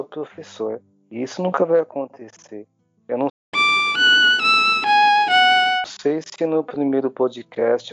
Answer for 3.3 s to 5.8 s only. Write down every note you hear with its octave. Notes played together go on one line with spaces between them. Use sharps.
D6
F#6
E6
G#5
F#5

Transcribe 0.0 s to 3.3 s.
professor. E isso nunca vai acontecer. Eu não